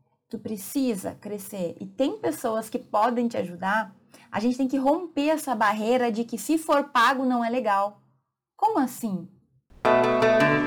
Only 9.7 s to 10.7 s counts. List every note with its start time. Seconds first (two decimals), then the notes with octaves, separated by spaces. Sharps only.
9.85 B2 A3
10.04 A3
10.22 A3
10.40 D3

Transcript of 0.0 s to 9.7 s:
tu precisa crescer e tem pessoas que podem te ajudar, a gente tem que romper essa barreira de que se for pago não é legal. Como assim?